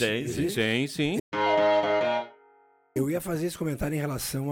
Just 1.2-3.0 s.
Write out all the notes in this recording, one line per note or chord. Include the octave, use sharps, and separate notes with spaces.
G#2
F5
D#5
G#2
G#2 D#5 F5
A#2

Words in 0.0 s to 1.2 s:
tem, existe. Sim, sim.